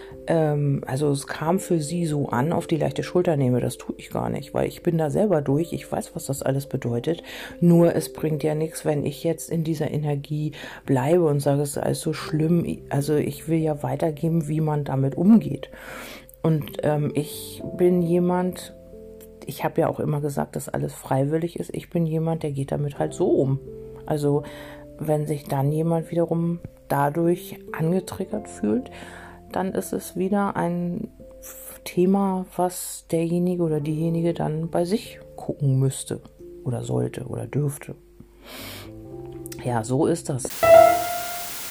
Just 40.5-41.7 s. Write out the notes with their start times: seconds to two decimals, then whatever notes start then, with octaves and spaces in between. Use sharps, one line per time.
40.63 E5
40.74 F5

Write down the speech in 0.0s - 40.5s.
ähm, also es kam für sie so an, auf die leichte Schulter nehme. Das tue ich gar nicht, weil ich bin da selber durch. Ich weiß, was das alles bedeutet. Nur es bringt ja nichts, wenn ich jetzt in dieser Energie bleibe und sage, es ist alles so schlimm. Also ich will ja weitergeben, wie man damit umgeht. Und ähm, ich bin jemand, ich habe ja auch immer gesagt, dass alles freiwillig ist. Ich bin jemand, der geht damit halt so um. Also wenn sich dann jemand wiederum dadurch angetriggert fühlt, dann ist es wieder ein Thema, was derjenige oder diejenige dann bei sich gucken müsste oder sollte oder dürfte. Ja, so ist das.